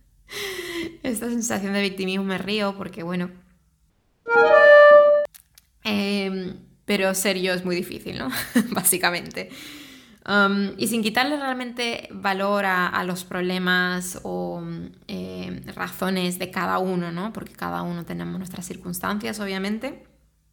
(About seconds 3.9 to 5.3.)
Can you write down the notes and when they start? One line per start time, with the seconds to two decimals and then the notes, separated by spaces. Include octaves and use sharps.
4.28 A#4
4.36 G#5
4.43 D#5
4.51 D5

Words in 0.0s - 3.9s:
Esta sensación de victimismo me río porque, bueno,